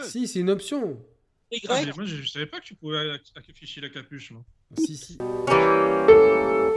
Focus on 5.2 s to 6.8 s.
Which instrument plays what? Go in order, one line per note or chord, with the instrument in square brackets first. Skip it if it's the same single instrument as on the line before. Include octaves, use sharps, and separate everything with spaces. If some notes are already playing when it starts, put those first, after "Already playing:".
Already playing: [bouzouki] B2 G3 B3
E3 G3 A#3 C#4
[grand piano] A4